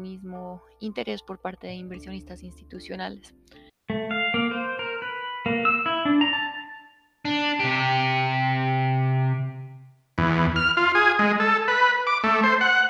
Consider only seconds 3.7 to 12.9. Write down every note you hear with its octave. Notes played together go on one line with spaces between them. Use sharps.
A3
F5
A#3
C5
A#4
B4
A#3
E6
E4
D4
A#5
A5
D4
C3 G4
E2
F6
F4
G#4
G#3
A4
B4
D6
A3
C5
F#5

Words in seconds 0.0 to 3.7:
mismo interés por parte de inversionistas institucionales.